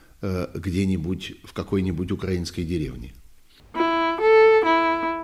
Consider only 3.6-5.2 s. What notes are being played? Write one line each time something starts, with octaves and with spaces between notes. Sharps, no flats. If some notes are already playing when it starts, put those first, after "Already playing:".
E4
A4
E4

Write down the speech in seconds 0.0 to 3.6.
где-нибудь в какой-нибудь украинской деревне.